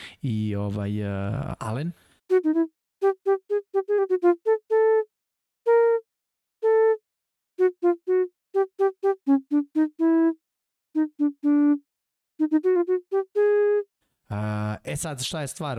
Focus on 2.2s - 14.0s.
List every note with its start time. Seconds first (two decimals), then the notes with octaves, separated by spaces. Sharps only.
2.30 F#4
2.44 D#4
2.54 E4
3.02 G4
3.26 G4
3.50 G#4
3.74 G4
3.88 G#4
3.98 G4
4.09 F#4
4.22 F4
4.46 A4
4.70 A4
5.66 A#4
6.63 A4
7.59 F#4
7.82 F4
8.07 F#4
8.54 G4
8.79 G4
9.03 G4
9.27 C#4
9.51 D4
9.75 D#4
9.99 E4
10.95 D#4
11.19 D4
11.43 D4
12.39 D#4
12.51 D#4
12.64 F#4
12.76 F4
12.87 F#4
13.12 G4
13.35 G#4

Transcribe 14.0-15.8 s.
Uh, e sad, šta je stvar?